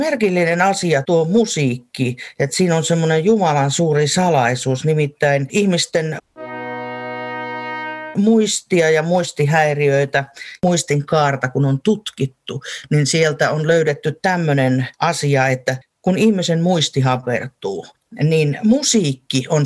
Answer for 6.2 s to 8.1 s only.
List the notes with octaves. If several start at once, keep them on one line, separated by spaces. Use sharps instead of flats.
B2 D#4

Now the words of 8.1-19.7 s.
muistia ja muistihäiriöitä, muistin kaarta kun on tutkittu, niin sieltä on löydetty tämmöinen asia, että kun ihmisen muisti hapertuu, niin musiikki on